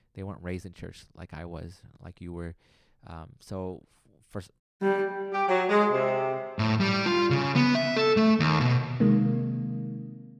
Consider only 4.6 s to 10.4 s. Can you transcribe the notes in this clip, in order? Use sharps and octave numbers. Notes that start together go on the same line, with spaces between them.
G3
G4
F#3
G#3
C3
A2
G3
F4
C#3
B3
E5
A4
A3
D#2
B2
C3 D#3 G#3 A#3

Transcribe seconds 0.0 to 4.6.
They weren't raised in church like I was, like you were. Um, so f- for